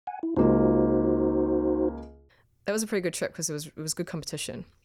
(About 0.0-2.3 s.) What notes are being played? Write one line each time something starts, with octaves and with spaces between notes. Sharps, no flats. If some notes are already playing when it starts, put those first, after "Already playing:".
F#5 G#5
E4
C#2 A#3 D#4 F4 F#4 C5